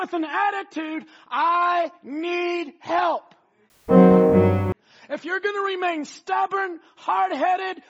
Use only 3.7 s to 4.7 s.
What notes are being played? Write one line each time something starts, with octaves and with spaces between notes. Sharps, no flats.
D#3 F#3 C4
G2 F#3